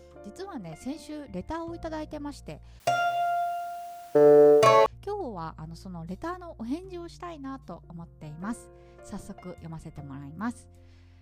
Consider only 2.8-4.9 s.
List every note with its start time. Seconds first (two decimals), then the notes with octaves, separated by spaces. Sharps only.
2.87 F5
4.15 D3
4.63 A3 C#5